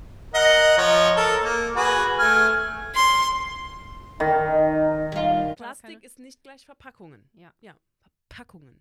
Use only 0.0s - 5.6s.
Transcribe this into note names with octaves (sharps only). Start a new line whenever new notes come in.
A#4 D#5 F#5
F3 C#5 D#5
A4 A#4 A5
A#3
F#4 G#4 B4
A3 G#5 F6
C6
D#3 D#4
G3 F4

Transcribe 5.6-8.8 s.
Plastik ist nicht gleich Verpackungen. ja. Ja, Verpackungen.